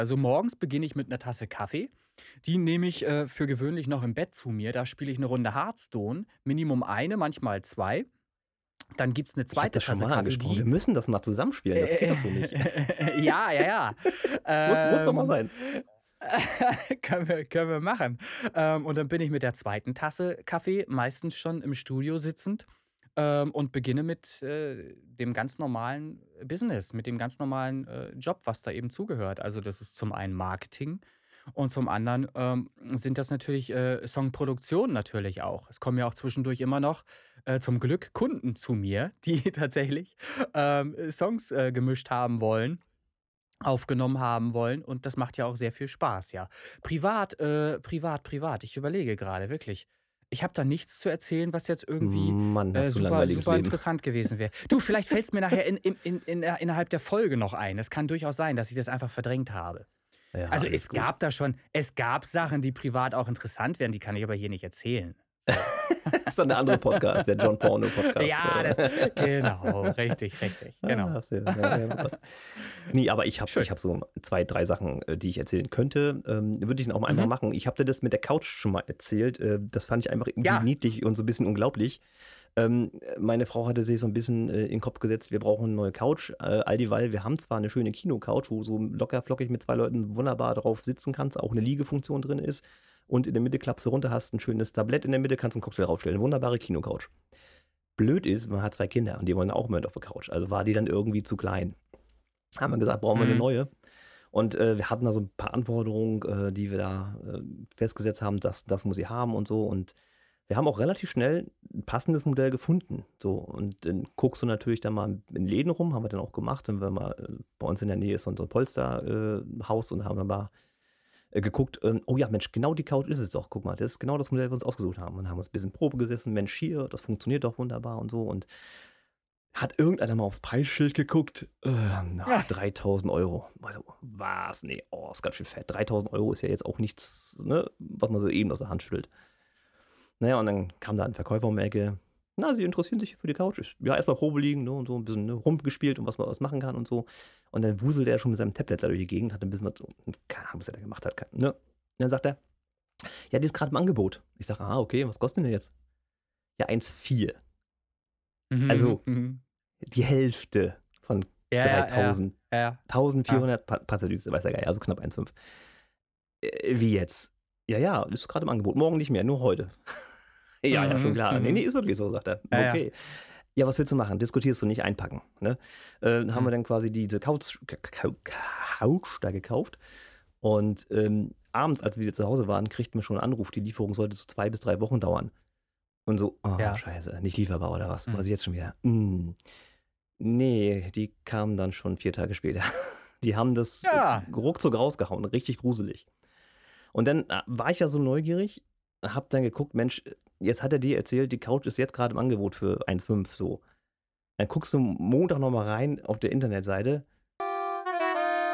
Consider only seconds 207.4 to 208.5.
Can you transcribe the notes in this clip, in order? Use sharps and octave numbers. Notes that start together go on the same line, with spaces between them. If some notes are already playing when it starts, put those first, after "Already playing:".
Already playing: F4 G4
F#4
F4
E4 F#4
D#4 F4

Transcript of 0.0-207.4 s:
Also morgens beginne ich mit einer Tasse Kaffee. Die nehme ich äh, für gewöhnlich noch im Bett zu mir. Da spiele ich eine Runde Hearthstone, Minimum eine, manchmal zwei. Dann gibt es eine Ich zweite das schon Tasse mal Kaffee. Die, Wir müssen das mal zusammenspielen. Das geht doch so nicht. ja, ja, ja. Muss, muss doch mal Ähm, sein. können, wir, können wir machen. Ähm, und dann bin ich mit der zweiten Tasse Kaffee meistens schon im Studio sitzend ähm, und beginne mit äh, dem ganz normalen Business, mit dem ganz normalen äh, Job, was da eben zugehört. Also das ist zum einen Marketing und zum anderen ähm, sind das natürlich äh, Songproduktionen natürlich auch. Es kommen ja auch zwischendurch immer noch äh, zum Glück Kunden zu mir, die tatsächlich ähm, Songs äh, gemischt haben wollen aufgenommen haben wollen und das macht ja auch sehr viel Spaß, ja. Privat, äh, privat, privat. Ich überlege gerade wirklich. Ich habe da nichts zu erzählen, was jetzt irgendwie Mann, äh, super, super Leben. interessant gewesen wäre. Du, vielleicht fällt es mir nachher in, in, in, innerhalb der Folge noch ein. Es kann durchaus sein, dass ich das einfach verdrängt habe. Ja, also es gut. gab da schon, es gab Sachen, die privat auch interessant wären, die kann ich aber hier nicht erzählen. das ist dann der andere Podcast, der John Porno Podcast. Ja, das, genau, richtig, richtig. Genau. Ah, sehr, ja, ja, nee, aber ich habe hab so zwei, drei Sachen, äh, die ich erzählen könnte. Ähm, Würde ich auch mal mhm. einmal machen. Ich habe dir das mit der Couch schon mal erzählt. Äh, das fand ich einfach irgendwie ja. niedlich und so ein bisschen unglaublich. Ähm, meine Frau hatte sich so ein bisschen äh, in den Kopf gesetzt, wir brauchen eine neue Couch. Äh, all dieweil, wir haben zwar eine schöne Kino-Couch, wo so locker flockig mit zwei Leuten wunderbar drauf sitzen kannst, auch eine Liegefunktion drin ist und in der Mitte klappst du runter, hast ein schönes Tablett in der Mitte, kannst einen Cocktail draufstellen. Wunderbare Kinocouch. Blöd ist, man hat zwei Kinder und die wollen auch mit auf der Couch. Also war die dann irgendwie zu klein. Haben wir gesagt, brauchen wir eine mhm. neue. Und äh, wir hatten da so ein paar Anforderungen, äh, die wir da äh, festgesetzt haben, das, das muss sie haben und so. Und wir haben auch relativ schnell ein passendes Modell gefunden. So, und dann guckst du natürlich dann mal in Läden rum, haben wir dann auch gemacht. Sind wir mal, äh, bei uns in der Nähe ist so ein Polsterhaus und haben dann mal äh, geguckt, ähm, oh ja, Mensch, genau die Couch ist es doch. Guck mal, das ist genau das Modell, was wir uns ausgesucht haben. Und haben uns ein bisschen Probe gesessen, Mensch, hier, das funktioniert doch wunderbar und so. Und hat irgendeiner mal aufs Preisschild geguckt? Äh, na, ja. 3000 Euro. Also, was? Nee, oh, ist ganz schön fett. 3000 Euro ist ja jetzt auch nichts, ne, was man so eben aus der Hand schüttelt. Naja, und dann kam da ein Verkäufer um die Ecke, na, sie interessieren sich für die Couch. Ich, ja, erstmal Probe liegen ne, und so ein bisschen ne, rumgespielt und was man was machen kann und so. Und dann wuselt er schon mit seinem Tablet da durch die Gegend, hat ein bisschen was, keine Ahnung, was er da gemacht hat. Ne? Und dann sagt er, ja, die ist gerade im Angebot. Ich sage, ah, okay, was kostet denn jetzt? Ja, 1,4. Mhm, also mhm. die Hälfte von ja, 3000. Ja, ja. 1400 ja. Panzerdüse, weiß er gar nicht, also knapp 1,5. Äh, wie jetzt? Ja, ja, ist gerade im Angebot. Morgen nicht mehr, nur heute. ja, ja, schon klar. Nee, nee, ist wirklich so, sagt er. Okay. Ja, was willst du machen? Diskutierst du nicht einpacken. Ne? Äh, mhm. Haben wir dann quasi diese Couch, Couch da gekauft. Und ähm, abends, als wir wieder zu Hause waren, kriegten wir schon einen Anruf, die Lieferung sollte so zwei bis drei Wochen dauern. Und so, oh, ja. scheiße, nicht lieferbar oder was? Mhm. Was jetzt schon wieder? Mm. Nee, die kamen dann schon vier Tage später. Die haben das ja. ruckzuck rausgehauen, richtig gruselig. Und dann äh, war ich ja so neugierig, hab dann geguckt, Mensch, jetzt hat er dir erzählt, die Couch ist jetzt gerade im Angebot für 1,5 so. Dann guckst du Montag nochmal rein auf der Internetseite